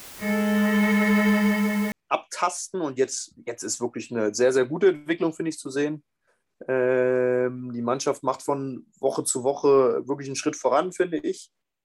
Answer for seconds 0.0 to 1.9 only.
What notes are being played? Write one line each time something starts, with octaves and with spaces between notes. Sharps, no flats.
G#3 A4